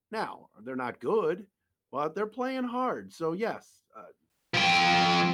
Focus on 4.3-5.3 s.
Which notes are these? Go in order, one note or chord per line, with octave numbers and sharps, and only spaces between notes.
F3 G5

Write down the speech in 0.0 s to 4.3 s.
Now, they're not good, but they're playing hard. So, yes, uh,